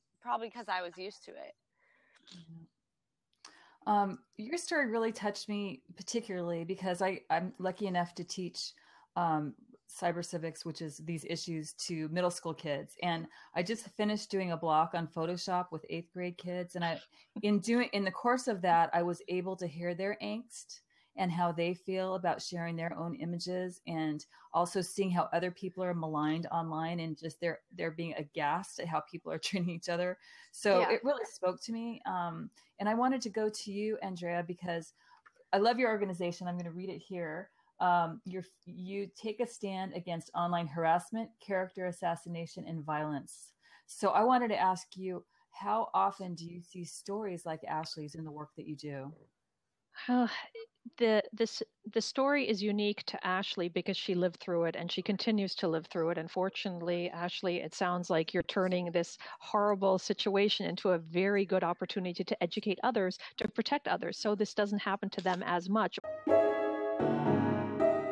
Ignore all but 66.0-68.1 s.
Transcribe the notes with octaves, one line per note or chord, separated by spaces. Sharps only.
D#5
D#4 G#4 C#5 E5
D3 A#3 E4 F#4
G#2 C#3 F3 G#3 A#3
D#4 G4 D#5 E5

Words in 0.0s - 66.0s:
probably because I was used to it. Um, your story really touched me particularly because I, I'm lucky enough to teach um, cyber civics, which is these issues to middle school kids. And I just finished doing a block on Photoshop with eighth grade kids. And I, in doing, in the course of that, I was able to hear their angst and how they feel about sharing their own images and also seeing how other people are maligned online and just they're they're being aghast at how people are treating each other so yeah. it really spoke to me um, and i wanted to go to you andrea because i love your organization i'm going to read it here um, you you take a stand against online harassment, character assassination, and violence. So I wanted to ask you, how often do you see stories like Ashley's in the work that you do? Uh, the this the story is unique to Ashley because she lived through it and she continues to live through it. And fortunately, Ashley, it sounds like you're turning this horrible situation into a very good opportunity to educate others, to protect others, so this doesn't happen to them as much,